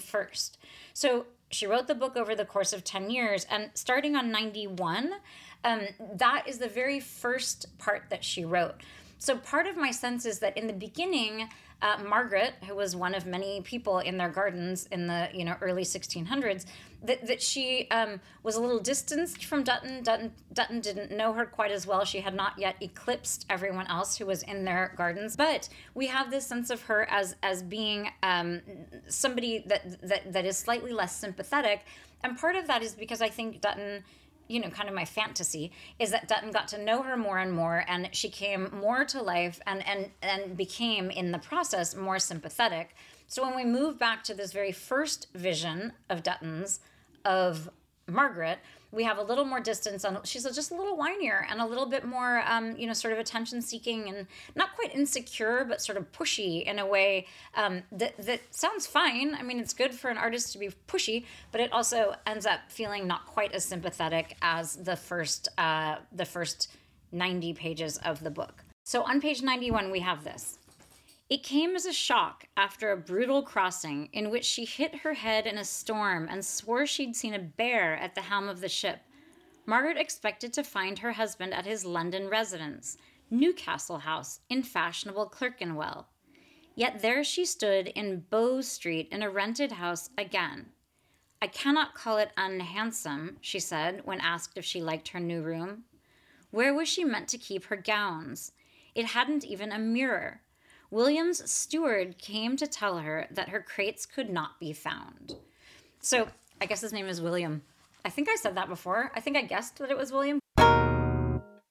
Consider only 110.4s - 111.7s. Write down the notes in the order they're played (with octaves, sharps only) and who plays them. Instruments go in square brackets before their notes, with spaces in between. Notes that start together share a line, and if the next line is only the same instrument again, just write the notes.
[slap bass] D#2 B2 [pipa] G#3 F#4 A#4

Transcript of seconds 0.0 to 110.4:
first. So she wrote the book over the course of 10 years, and starting on 91, um, that is the very first part that she wrote. So part of my sense is that in the beginning, uh, Margaret, who was one of many people in their gardens in the you know early 1600s, that, that she um, was a little distanced from Dutton. Dutton. Dutton didn't know her quite as well. She had not yet eclipsed everyone else who was in their gardens. But we have this sense of her as as being um, somebody that, that that is slightly less sympathetic, and part of that is because I think Dutton you know, kind of my fantasy is that Dutton got to know her more and more, and she came more to life and and and became in the process more sympathetic. So when we move back to this very first vision of Dutton's of Margaret, we have a little more distance on she's just a little whinier and a little bit more um, you know sort of attention seeking and not quite insecure but sort of pushy in a way um, that that sounds fine. I mean it's good for an artist to be pushy but it also ends up feeling not quite as sympathetic as the first uh, the first 90 pages of the book. So on page 91 we have this it came as a shock after a brutal crossing in which she hit her head in a storm and swore she'd seen a bear at the helm of the ship. Margaret expected to find her husband at his London residence, Newcastle House, in fashionable Clerkenwell. Yet there she stood in Bow Street in a rented house again. I cannot call it unhandsome, she said when asked if she liked her new room. Where was she meant to keep her gowns? It hadn't even a mirror. William's steward came to tell her that her crates could not be found. So I guess his name is William. I think I said that before. I think I guessed that it was William.